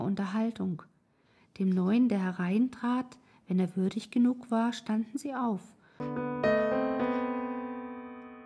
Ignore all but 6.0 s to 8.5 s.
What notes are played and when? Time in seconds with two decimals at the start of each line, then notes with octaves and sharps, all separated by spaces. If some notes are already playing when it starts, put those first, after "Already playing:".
Already playing: D3 B3
6.16 B3
6.44 A3 D#5
6.71 C4
6.99 B3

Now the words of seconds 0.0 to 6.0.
Unterhaltung. Dem Neuen, der hereintrat, wenn er würdig genug war, standen sie auf